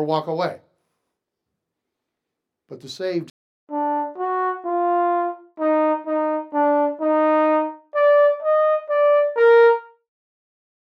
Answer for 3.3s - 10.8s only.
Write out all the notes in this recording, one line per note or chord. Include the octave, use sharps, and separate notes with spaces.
D4
F#4
F4
D#4
D#4
D4
D#4
D5
D#5
D5
A#4